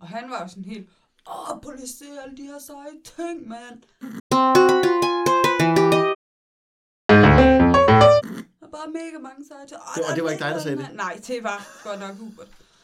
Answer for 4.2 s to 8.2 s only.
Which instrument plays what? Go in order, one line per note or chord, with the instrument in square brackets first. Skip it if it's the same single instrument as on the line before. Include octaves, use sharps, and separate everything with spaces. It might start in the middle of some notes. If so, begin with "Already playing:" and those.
[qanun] C4
F#4
B5
F4
G#5
C5
B4
E3
G4
D#5
[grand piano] G#2
D2
C4
F2
C#5
A2
D5